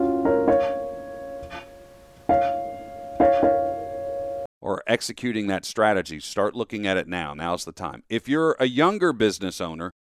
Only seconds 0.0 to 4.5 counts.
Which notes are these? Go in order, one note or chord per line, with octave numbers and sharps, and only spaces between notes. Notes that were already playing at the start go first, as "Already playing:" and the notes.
Already playing: C#4 F4 F#4
A#4 C#5
C#5 F5
C#5 F5
C#5 F5
C#5 F5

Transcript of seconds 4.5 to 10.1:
or executing that strategy, start looking at it now. Now's the time. If you're a younger business owner